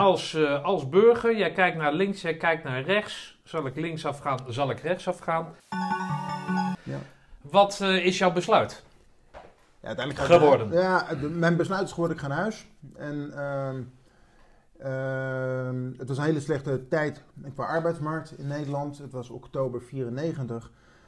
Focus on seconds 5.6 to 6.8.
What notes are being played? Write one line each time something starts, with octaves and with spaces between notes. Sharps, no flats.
F#3 A5
G#5
F#3 A5
A#5
D3
D3 A5
F#3
G#5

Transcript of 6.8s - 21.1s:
Ja. Wat eh, is jouw besluit? Ja, uiteindelijk ga ik- Geworden. Ja, mijn besluit is geworden, ik ga naar huis. En ehm, het was een hele slechte tijd qua arbeidsmarkt in Nederland. Het was oktober 94.